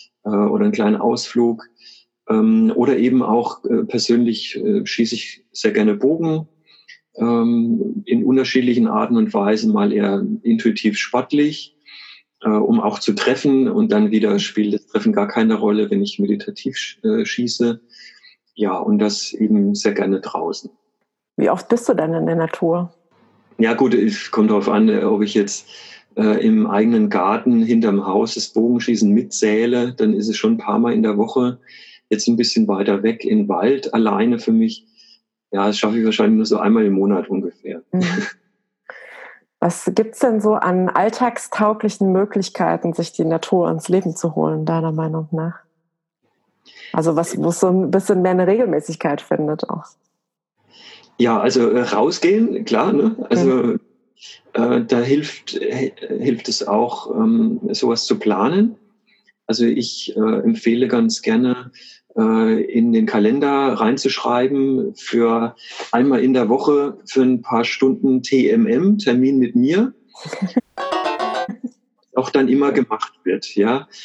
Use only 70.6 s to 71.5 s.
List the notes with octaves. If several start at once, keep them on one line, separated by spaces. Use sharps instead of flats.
G3 C#5 G5
E4 F#4 A#4 D5 D#5
D4 D#4 F4 A4 A#4
G3 A3 B3 F4 F#4
F3 G4 F#5 G5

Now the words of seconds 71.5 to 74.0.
auch dann immer gemacht wird, ja.